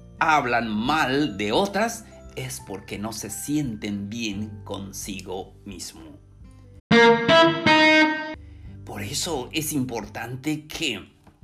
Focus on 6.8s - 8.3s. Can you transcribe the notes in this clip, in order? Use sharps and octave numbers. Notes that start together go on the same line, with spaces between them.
A#3
E4
D#4